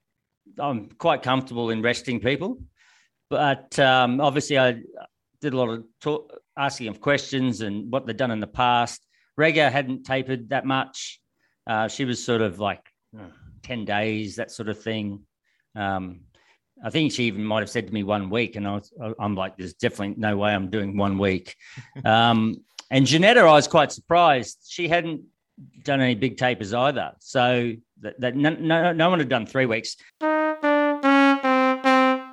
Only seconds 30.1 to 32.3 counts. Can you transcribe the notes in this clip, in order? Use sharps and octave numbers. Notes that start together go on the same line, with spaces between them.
D#4
D4
C#4
C4
C4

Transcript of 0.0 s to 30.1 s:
I'm quite comfortable in resting people. But um, obviously, I did a lot of talk, asking of questions and what they'd done in the past. Rikke hadn't tapered that much. Uh, she was sort of like uh, 10 days, that sort of thing. Um, I think she even might have said to me one week, and I was, I'm like, there's definitely no way I'm doing one week. Um, and Janetta, I was quite surprised. She hadn't done any big tapers either. So that, that no, no, no one had done three weeks.